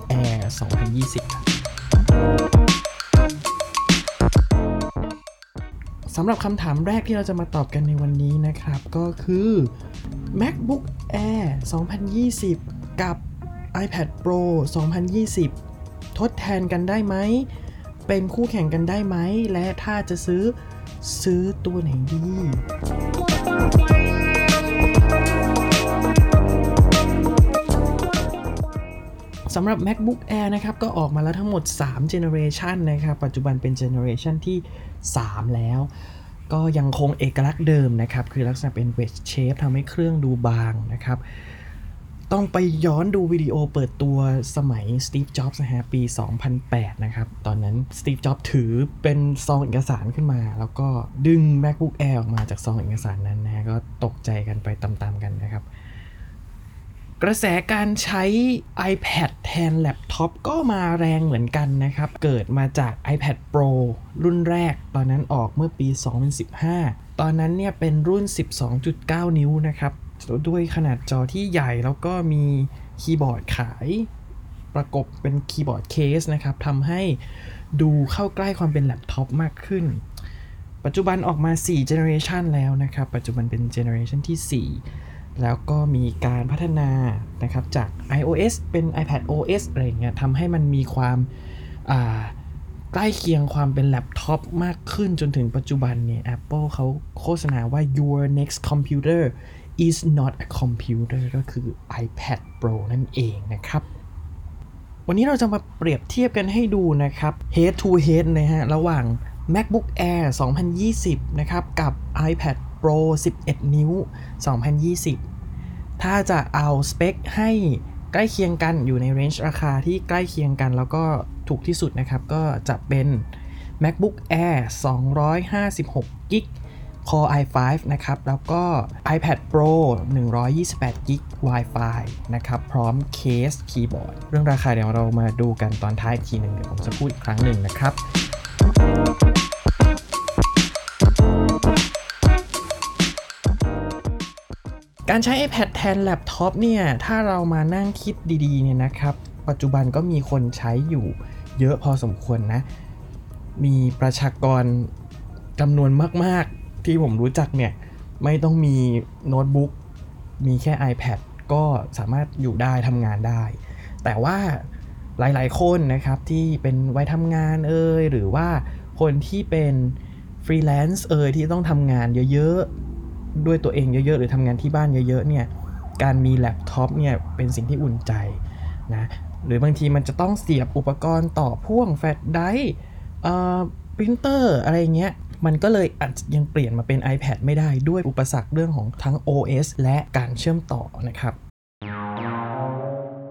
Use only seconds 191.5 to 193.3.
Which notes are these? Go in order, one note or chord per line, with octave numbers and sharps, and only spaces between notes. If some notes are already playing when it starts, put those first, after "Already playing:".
G#2
A#2
C3
C#3